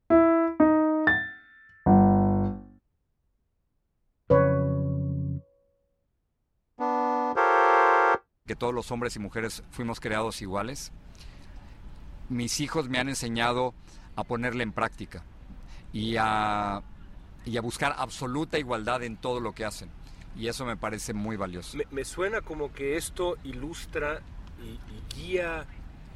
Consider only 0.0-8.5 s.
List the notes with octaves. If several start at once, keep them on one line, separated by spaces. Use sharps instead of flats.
E4
D#4
A6
G1
F2 C#3 F#3 B4 C#5
B3 D4
F4 G4 A4 A#4 C5 C#5